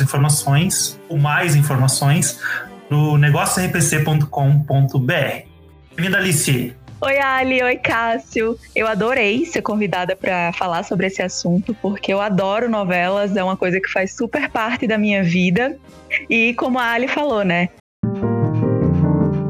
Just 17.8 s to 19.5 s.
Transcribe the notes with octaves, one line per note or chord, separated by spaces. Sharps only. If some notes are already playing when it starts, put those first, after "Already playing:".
A#2 G3
A2 A#3 F4 A#4
A#2 D#3
G3 C4 G4 A#4
F2 D3 F3
D#3 A3 D4
G3